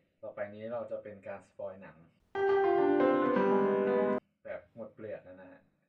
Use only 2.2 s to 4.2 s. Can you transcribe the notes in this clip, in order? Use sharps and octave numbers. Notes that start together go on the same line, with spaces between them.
G4
G4
F4
D4
C4
B3
G3
G#3
B3
B3
G#3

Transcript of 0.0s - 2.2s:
ต่อไปนี้เราจะเป็นการสปอยหนัง